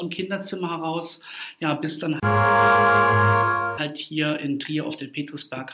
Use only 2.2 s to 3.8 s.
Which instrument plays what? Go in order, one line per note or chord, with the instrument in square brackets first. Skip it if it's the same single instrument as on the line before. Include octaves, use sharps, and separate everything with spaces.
[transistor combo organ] G#2 [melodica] A#3 F4 A#4 C#5